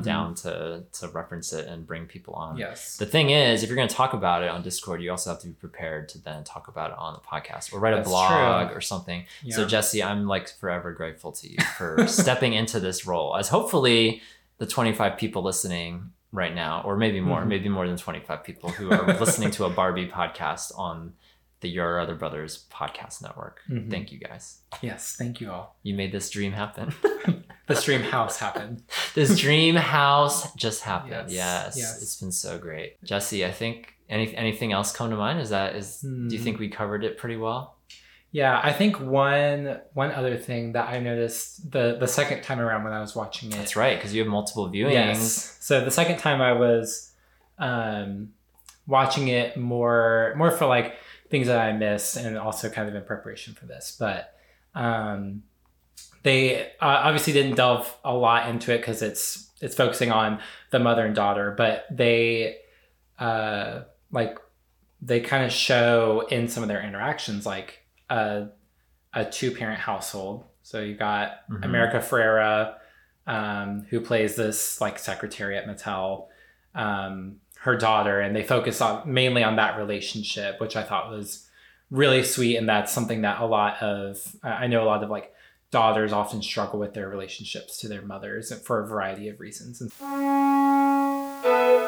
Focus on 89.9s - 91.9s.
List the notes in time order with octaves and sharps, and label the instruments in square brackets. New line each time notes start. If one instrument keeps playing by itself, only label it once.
[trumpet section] C#4
[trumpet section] B3 A4 E5 [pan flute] B4